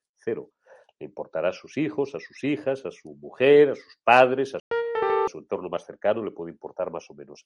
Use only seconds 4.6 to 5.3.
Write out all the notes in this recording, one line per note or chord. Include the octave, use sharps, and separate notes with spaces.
A#4
A4
G4
A4